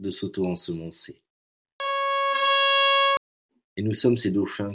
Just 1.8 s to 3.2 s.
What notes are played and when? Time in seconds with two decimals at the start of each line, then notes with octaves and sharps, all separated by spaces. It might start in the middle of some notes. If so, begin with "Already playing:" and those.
Already playing: C#5
2.33 C#5